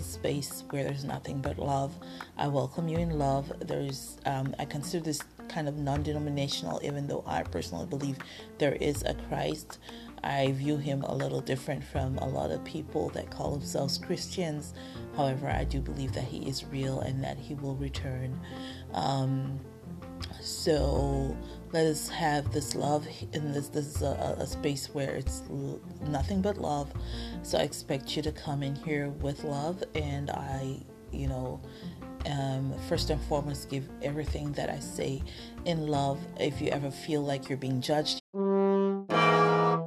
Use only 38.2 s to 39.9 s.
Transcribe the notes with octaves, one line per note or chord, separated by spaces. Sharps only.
G3
G#2 E3 A#3